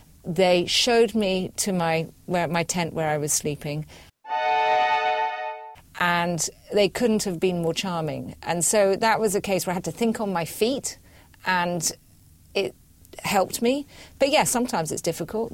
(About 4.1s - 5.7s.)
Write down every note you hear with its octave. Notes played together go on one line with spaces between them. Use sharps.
A4 D#5 F#5 A5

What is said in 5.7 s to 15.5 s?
and they couldn't have been more charming. And so that was a case where I had to think on my feet and it helped me. But yeah, sometimes it's difficult.